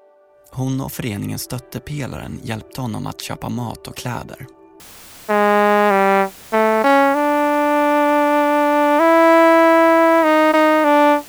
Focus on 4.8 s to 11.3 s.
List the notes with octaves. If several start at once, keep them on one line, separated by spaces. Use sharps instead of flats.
G#3
G3
A3
C#4
D4
E4
D#4
D#4
D4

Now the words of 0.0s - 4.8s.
Hon och föreningen Stöttepelaren hjälpte honom att köpa mat och kläder.